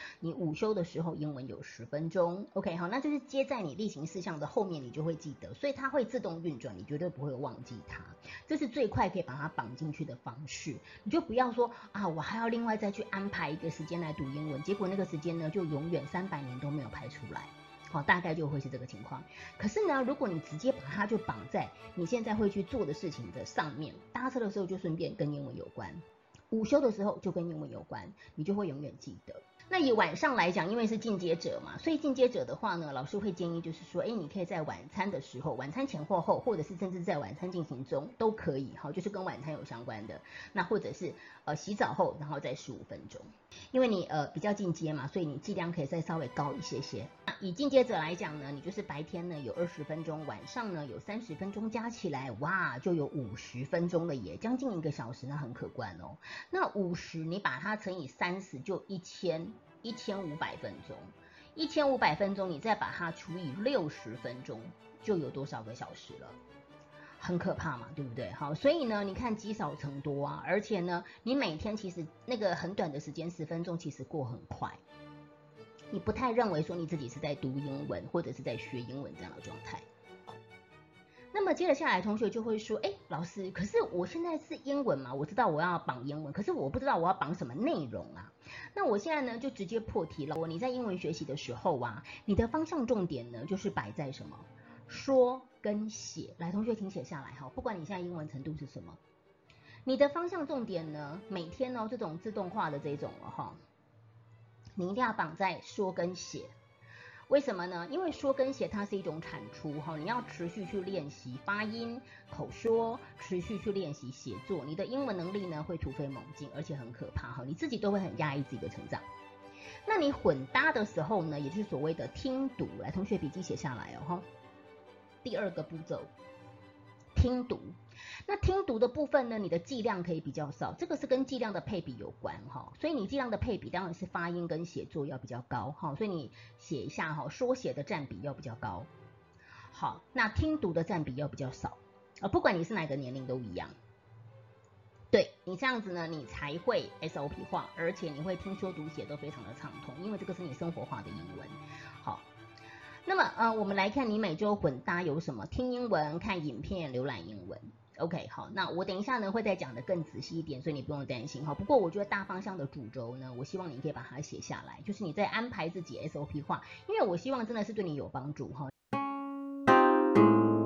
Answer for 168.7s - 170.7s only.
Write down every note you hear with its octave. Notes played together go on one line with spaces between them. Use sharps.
C#4
C4 D#4 F4 G4
A2 G#3